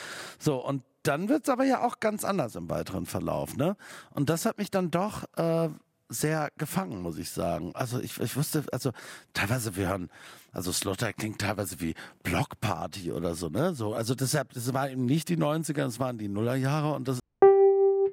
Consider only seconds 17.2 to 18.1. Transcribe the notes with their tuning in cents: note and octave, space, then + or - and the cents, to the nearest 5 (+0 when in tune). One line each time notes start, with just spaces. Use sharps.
G4 +0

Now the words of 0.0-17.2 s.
So, und dann wird's aber ja auch ganz anders im weiteren Verlauf, ne? Und das hat mich dann doch äh, sehr gefangen, muss ich sagen. Also ich, ich wusste, also teilweise wir hören, also Slaughter klingt teilweise wie Blockparty oder so, ne? So, also deshalb, das war eben nicht die 90er, das waren die Nullerjahre und das